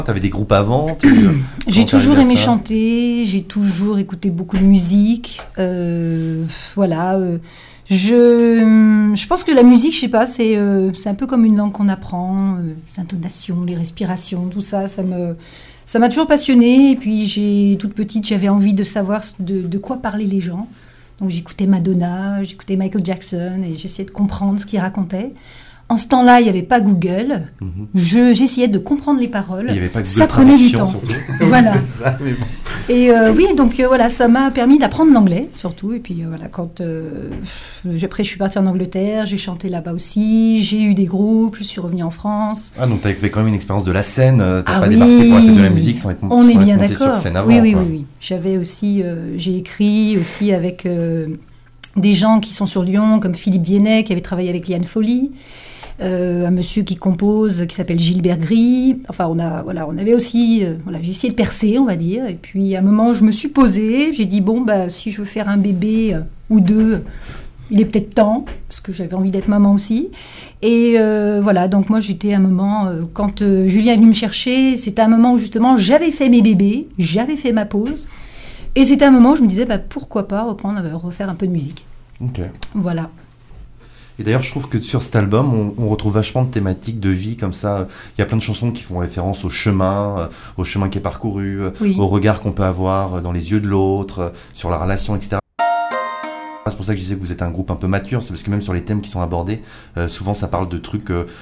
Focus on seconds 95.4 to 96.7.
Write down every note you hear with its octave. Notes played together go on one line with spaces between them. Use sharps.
D#4 F5 A#5
C5 D#5
D#4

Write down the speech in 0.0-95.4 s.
T'avais des groupes avant? Tu- J'ai toujours aimé chanter, j'ai toujours écouté beaucoup de musique. euh, voilà. euh, je, je pense que la musique, je sais pas, c'est euh, c'est un peu comme une langue qu'on apprend, euh, les intonations, les respirations, tout ça, ça me ça m'a toujours passionnée. Et puis j'ai toute petite, j'avais envie de savoir de, de quoi parlaient les gens. Donc j'écoutais Madonna, j'écoutais Michael Jackson et j'essayais de comprendre ce qu'ils racontaient. En ce temps-là, il n'y avait pas Google. Je- J'essayais de comprendre les paroles. Il n'y avait pas Ça Google prenait du temps. surtout. Voilà. C'est ça, mais bon. Et euh, oui, donc euh, voilà, ça m'a permis d'apprendre l'anglais surtout. Et puis euh, voilà, quand après je suis partie en Angleterre, j'ai chanté là-bas aussi, j'ai eu des groupes, je suis revenue en France. Ah, donc t'avais fait quand même une expérience de la scène, t'as Ah pas oui. débarqué pour la fête de la musique sans être, On sans est être bien monté sur d'accord. scène avant. Oui, oui, quoi. oui, oui. J'avais aussi, j'ai écrit aussi avec des gens qui sont sur Lyon, comme Philippe Viennet, qui avait travaillé avec Liane Folly. Euh, un monsieur qui compose, qui s'appelle Gilbert Gris. Enfin, on a, voilà, on avait aussi, euh, voilà, j'ai essayé de percer, on va dire. Et puis, à un moment, je me suis posée. J'ai dit bon, bah, si je veux faire un bébé euh, ou deux, il est peut-être temps, parce que j'avais envie d'être maman aussi. Et euh, voilà, donc moi j'étais à un moment, euh, quand euh, Julien est venu me chercher, c'était un moment où justement j'avais fait mes bébés, j'avais fait ma pause. Et c'était un moment où je me disais, bah, pourquoi pas reprendre, refaire un peu de musique. Ok. Voilà. Et d'ailleurs, je trouve que sur cet album, on, on retrouve vachement de thématiques de vie comme ça. Il y a plein de chansons qui font référence au chemin, euh, au chemin qui est parcouru, euh, Oui. au regard qu'on peut avoir euh, dans les yeux de l'autre, sur la relation, etc.